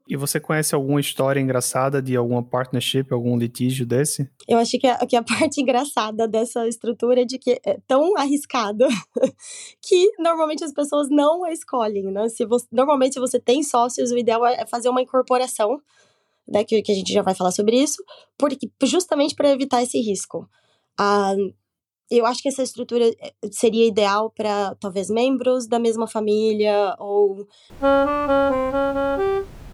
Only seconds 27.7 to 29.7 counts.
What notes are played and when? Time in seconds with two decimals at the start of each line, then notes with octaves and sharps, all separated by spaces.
27.83 C#4
28.05 D4
28.28 C#4
28.49 C4
28.72 C#4
28.94 C#4
29.17 G4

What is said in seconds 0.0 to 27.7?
E você conhece alguma história engraçada de alguma partnership, algum litígio desse? Eu acho que a, que a parte engraçada dessa estrutura é de que é tão arriscado que normalmente as pessoas não a escolhem, né? Se você, normalmente, se você tem sócios, o ideal é fazer uma incorporação, né? Que, que a gente já vai falar sobre isso, porque, justamente para evitar esse risco. Ah, eu acho que essa estrutura eh, seria ideal para talvez membros da mesma família ou